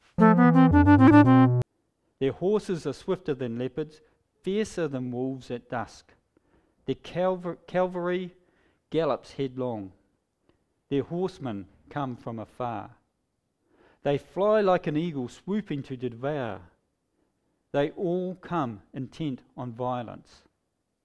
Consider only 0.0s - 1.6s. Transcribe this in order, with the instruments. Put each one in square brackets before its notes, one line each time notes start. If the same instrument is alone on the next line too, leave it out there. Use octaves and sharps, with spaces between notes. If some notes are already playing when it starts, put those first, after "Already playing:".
[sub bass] F3 [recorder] A3
[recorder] B3
[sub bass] E3
[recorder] C4
[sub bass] F2 [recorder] D4
[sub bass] G2 [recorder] D4
[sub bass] A2 [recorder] C4
[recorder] E4
[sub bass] A2 [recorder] D4
[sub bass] B2 [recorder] C4